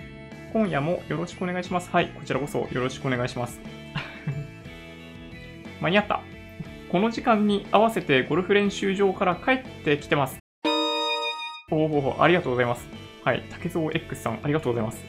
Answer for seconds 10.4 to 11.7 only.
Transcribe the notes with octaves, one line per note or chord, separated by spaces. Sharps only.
D#4 A#4 D5 A#5 B5 D#6